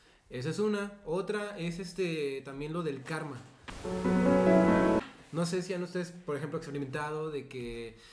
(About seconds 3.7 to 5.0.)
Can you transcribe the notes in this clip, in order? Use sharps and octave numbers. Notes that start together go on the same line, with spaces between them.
F#3 A4
F#3 B3 B4
F#3 C#4 C#5
F#3 E4 E5
A3 D#4 D#5